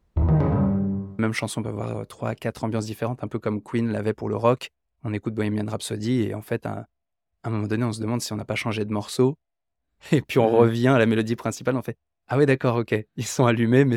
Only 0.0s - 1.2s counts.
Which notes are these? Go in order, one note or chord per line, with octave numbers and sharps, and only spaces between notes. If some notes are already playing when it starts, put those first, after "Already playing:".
E2
D#3
C#3
G2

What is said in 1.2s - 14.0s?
même chanson, on peut avoir euh, trois, quatre ambiances différentes, un peu comme Queen l'avait pour le rock. On écoute Bohemian Rhapsody et en fait, à, un moment donné, on se demande si on n'a pas changé de morceau. Et puis on mmh revient à la mélodie principale, on fait Ah ouais, d'accord, ok, ils sont allumés, mais